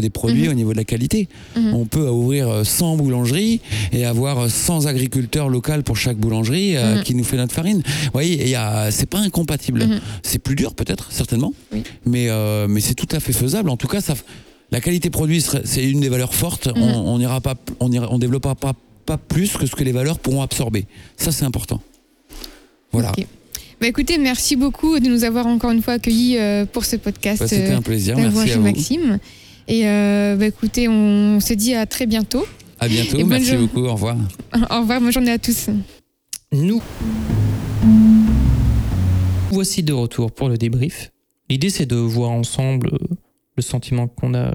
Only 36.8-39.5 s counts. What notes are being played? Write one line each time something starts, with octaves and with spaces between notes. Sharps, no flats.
D2
G#1
C#3
A3
C2
A1
F#2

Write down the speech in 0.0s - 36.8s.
des produits, Mhm. au niveau de la qualité. Mhm. On peut ouvrir euh, 100 boulangeries et avoir 100 agriculteurs locaux pour chaque boulangerie euh, Mhm. qui nous fait notre farine. Vous voyez, il y a- c'est pas incompatible. C'est plus dur peut-être, certainement, Oui. mais, euh, mais c'est tout à fait faisable. En tout cas, ça, la qualité produit, c'est une des valeurs fortes. Mhm. On, on ira pas, on ira, on développera pas, pas plus que ce que les valeurs pourront absorber. Ça, c'est important. Voilà. Bah écoutez merci beaucoup de nous avoir encore une fois accueillis euh, pour ce podcast Bah, C'était euh, un plaisir. La Voix Merci à vous. Maxime et euh, bah écoutez on se dit à très bientôt À bientôt. Et bonne Merci beaucoup. Au revoir. au revoir bonne journée à tous Nous